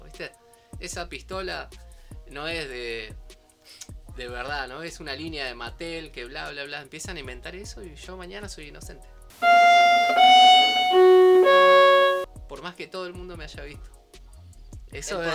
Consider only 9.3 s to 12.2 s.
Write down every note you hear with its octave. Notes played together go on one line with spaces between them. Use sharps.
F5
F#5
F#4
C#5